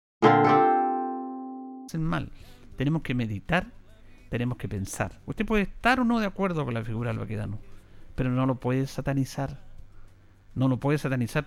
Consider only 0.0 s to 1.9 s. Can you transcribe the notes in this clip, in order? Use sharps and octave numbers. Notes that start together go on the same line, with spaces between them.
A#2 D3 C4 F4
C4 G4 A4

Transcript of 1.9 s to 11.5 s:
hacen mal. Tenemos que meditar, tenemos que pensar. Usted puede estar o no de acuerdo con la figura del vaquedano, pero no lo puede satanizar. No lo puede satanizar